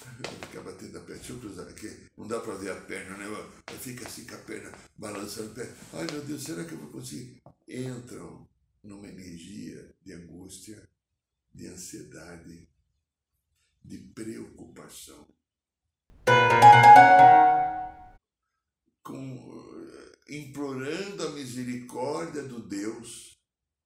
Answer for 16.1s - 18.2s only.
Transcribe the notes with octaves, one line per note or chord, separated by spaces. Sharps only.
A#2 B4
A#2
G#5
A#3 F#5
G#5
C#4 F#5
D#3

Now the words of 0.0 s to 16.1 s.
fica batendo a perna, deixa eu cruzar aqui, não dá para ver a perna, né? Fica assim com a perna balançando a perna. Ai meu Deus, será que eu vou conseguir? Entram numa energia de angústia, de ansiedade, de preocupação,